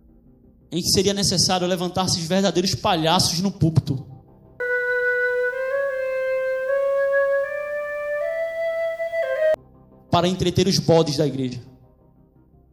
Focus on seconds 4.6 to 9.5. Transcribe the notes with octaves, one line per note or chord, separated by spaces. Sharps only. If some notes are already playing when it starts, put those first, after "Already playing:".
Already playing: B4
C5
C#5
C5
C#5
D5
E5
E5
E5
C5
D#5